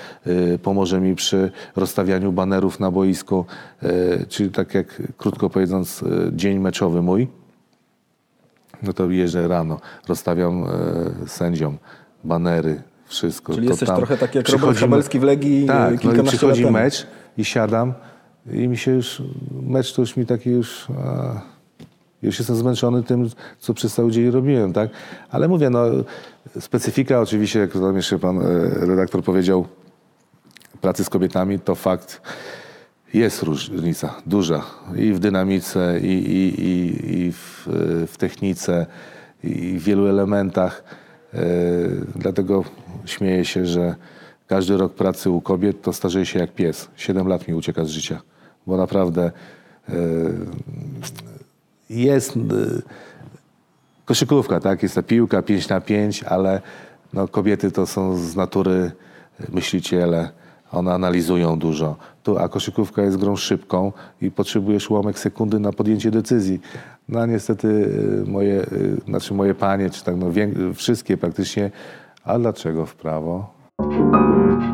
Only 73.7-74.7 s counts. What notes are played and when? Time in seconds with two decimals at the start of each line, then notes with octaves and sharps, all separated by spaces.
73.79 D2
73.96 D3 G3 A#3
74.13 D2 D#6
74.30 D3 G3 A#3
74.48 A#2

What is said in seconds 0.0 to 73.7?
y, pomoże mi przy rozstawianiu banerów na boisku, y, czyli tak jak krótko mówiąc, y, dzień meczowy mój. No to jeżdżę rano, rozstawiam y, sędziom banery, wszystko. Czyli to jesteś tam trochę tak jak Robert Habelski w Legii y, tak, no i przychodzi mecz i siadam i mi się już, mecz to już mi taki już, a, już jestem zmęczony tym, co przez cały dzień robiłem, tak? Ale mówię, no, specyfika oczywiście, jak tam jeszcze pan e, redaktor powiedział, pracy z kobietami, to fakt, jest różnica, duża i w dynamice, i, i, i, i w, e, w technice, i w wielu elementach. E, Dlatego śmieję się, że każdy rok pracy u kobiet to starzeje się jak pies. Siedem lat mi ucieka z życia, bo naprawdę jest e, koszykówka, tak? Jest ta piłka 5 na 5, ale no, kobiety to są z natury myśliciele. One analizują dużo. Tu, a koszykówka jest grą szybką i potrzebujesz ułamek sekundy na podjęcie decyzji. No a niestety y, moje, y, znaczy moje panie, czy tak no, wszystkie praktycznie, a dlaczego w prawo?